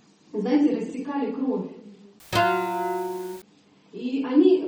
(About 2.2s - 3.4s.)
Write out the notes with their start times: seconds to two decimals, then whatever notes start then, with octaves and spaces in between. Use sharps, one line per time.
2.33 F#3 F4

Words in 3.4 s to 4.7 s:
И они,